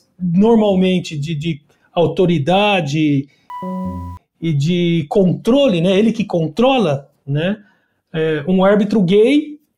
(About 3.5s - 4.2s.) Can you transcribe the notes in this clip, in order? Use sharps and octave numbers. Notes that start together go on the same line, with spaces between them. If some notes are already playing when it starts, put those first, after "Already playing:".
Already playing: B5
F#3
F2